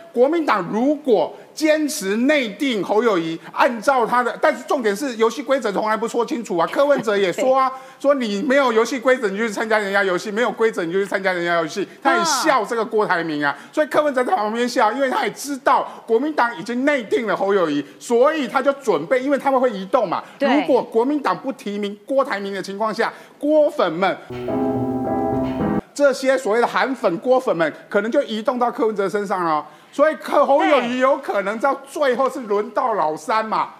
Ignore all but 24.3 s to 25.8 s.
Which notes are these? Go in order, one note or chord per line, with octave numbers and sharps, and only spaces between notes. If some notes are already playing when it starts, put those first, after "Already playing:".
Already playing: B2
G3 C4 E4 G#4
B2
G3 C4 E4 G#4
C3
E3 G#3 C4 D#4